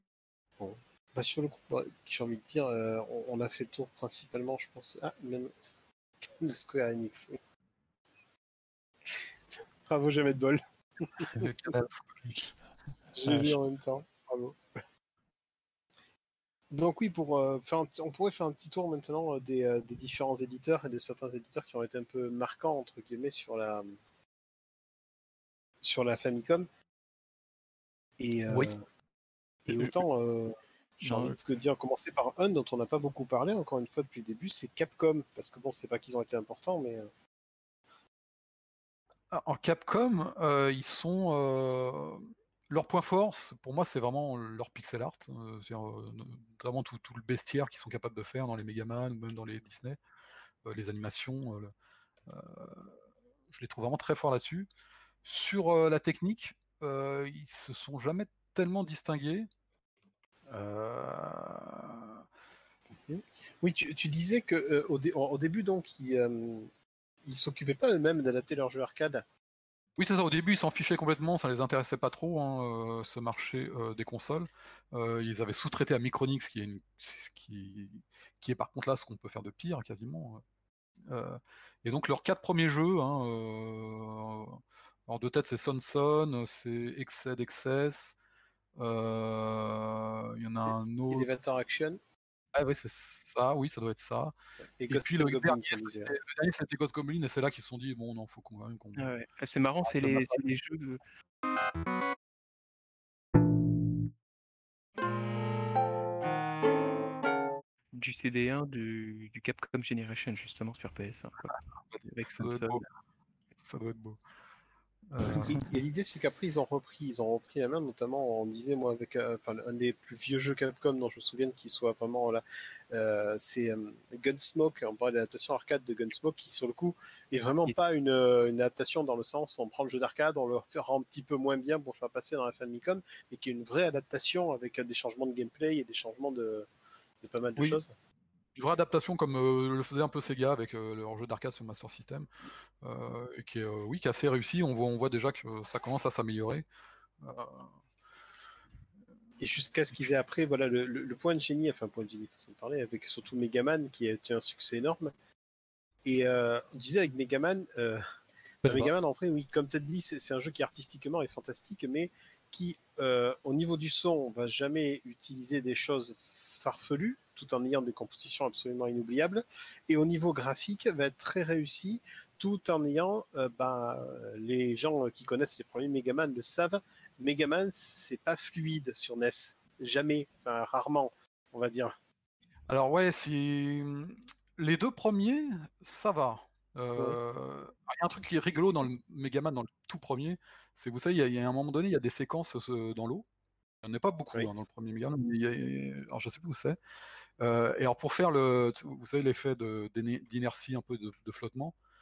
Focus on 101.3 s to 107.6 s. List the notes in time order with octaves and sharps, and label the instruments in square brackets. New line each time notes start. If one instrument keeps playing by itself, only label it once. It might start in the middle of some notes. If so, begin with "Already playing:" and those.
[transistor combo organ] C4 D#4
C5 D#5 E5 F#5 G5
E2
F#3 B3 C#5
C#4 B4 C#5 F#5
[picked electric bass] A1 A#2 E3 D4
[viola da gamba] A#2 G#3 [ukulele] F4 C5
[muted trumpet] A4
[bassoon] F3 [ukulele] G5
[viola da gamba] D#3 [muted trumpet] F#5
[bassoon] A2 [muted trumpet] C4 [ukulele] C#4 A4
[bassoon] C#3 [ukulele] C#4 A#4 F#5 [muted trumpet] A5